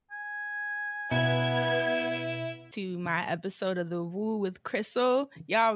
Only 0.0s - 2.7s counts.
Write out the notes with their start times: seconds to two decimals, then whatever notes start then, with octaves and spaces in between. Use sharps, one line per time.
0.11 G#5
1.11 B2 B3 E4 G#6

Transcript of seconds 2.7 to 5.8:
to my episode of the Woo with Crystal. Y'all